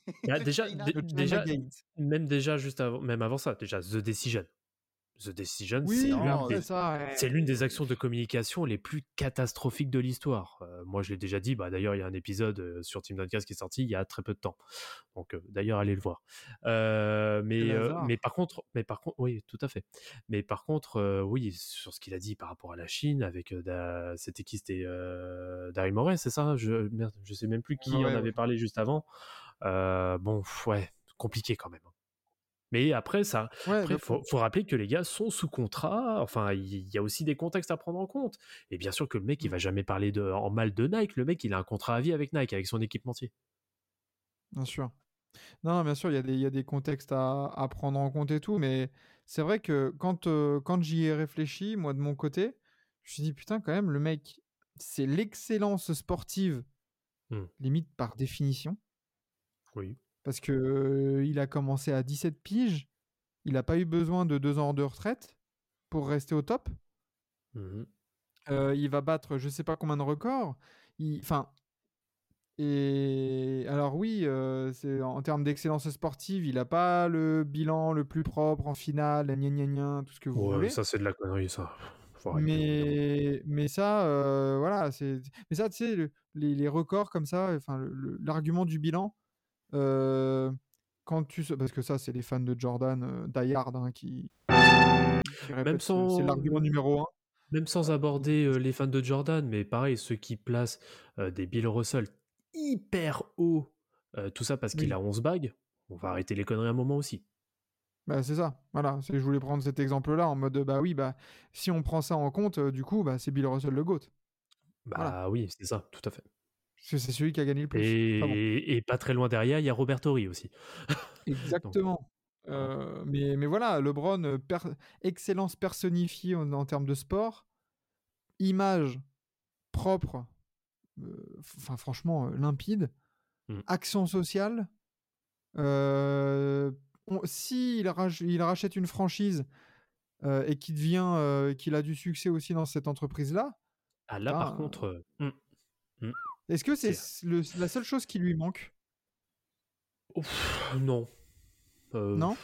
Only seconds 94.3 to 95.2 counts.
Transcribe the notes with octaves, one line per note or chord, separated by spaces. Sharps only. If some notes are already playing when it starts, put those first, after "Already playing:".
E2 C3 F#3 B3 A5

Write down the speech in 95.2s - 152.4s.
qui répètent ce- sans- c'est l'argument numéro un. Même sans aborder euh, les fans de Jordan, mais pareil, ceux qui placent euh, des Bill Russell hyper haut, euh, tout ça parce qu'il a 11 bagues, on va arrêter les conneries un moment aussi. Bah, c'est ça, voilà. Je voulais prendre cet exemple-là en mode, bah oui, bah si on prend ça en compte, euh, du coup, bah c'est Bill Russell le GOAT. Bah Voilà. oui, c'est ça, tout à fait. Parce que c'est celui qui a gagné le plus. Et, Enfin bon. et pas très loin derrière, il y a Roberto Ri aussi. Exactement. Euh, mais, mais voilà, LeBron, euh, per- excellence personnifiée en, en termes de sport, image propre, euh, enfin franchement euh, limpide, Mm. action sociale. Euh, on- si il, rach- il rachète une franchise euh, et qu'il devient, euh, qu'il a du succès aussi dans cette entreprise-là, Ah là, Ah, par contre, euh, hmm, est-ce que c'est la seule chose qui lui manque? Ouf, non. Euh, Non?